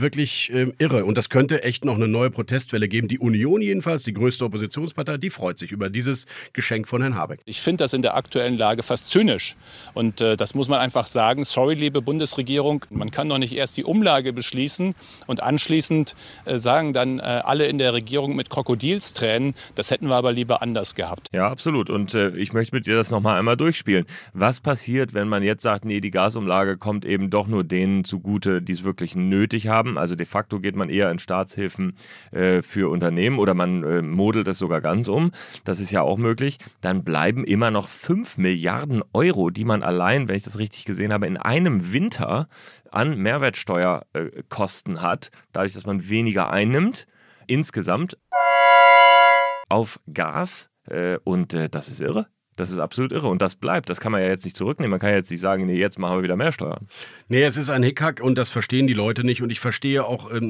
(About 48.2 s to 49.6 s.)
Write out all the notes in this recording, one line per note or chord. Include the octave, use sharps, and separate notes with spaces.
C#5 F5 B5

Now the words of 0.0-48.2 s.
wirklich äh, irre und das könnte echt noch eine neue Protestwelle geben. Die Union jedenfalls, die größte Oppositionspartei, die freut sich über dieses Geschenk von Herrn Habeck. Ich finde das in der aktuellen Lage fast zynisch und äh, das muss man einfach sagen. Sorry, liebe Bundesregierung, man kann doch nicht erst die Umlage beschließen und anschließend äh, sagen dann äh, alle in der Regierung mit Krokodilstränen, das hätten wir aber lieber anders gehabt. Ja, absolut. Und äh, ich möchte mit dir das nochmal einmal durchspielen. Was passiert, wenn man jetzt sagt, nee, die Gasumlage kommt eben doch nur denen zugute, die es wirklich nötig haben? Also de facto geht man eher in Staatshilfen äh, für Unternehmen oder man äh, modelt es sogar ganz um. Das ist ja auch möglich. Dann bleiben immer noch 5 Milliarden Euro, die man allein, wenn ich das richtig gesehen habe, in einem Winter an Mehrwertsteuerkosten hat, dadurch, dass man weniger einnimmt, insgesamt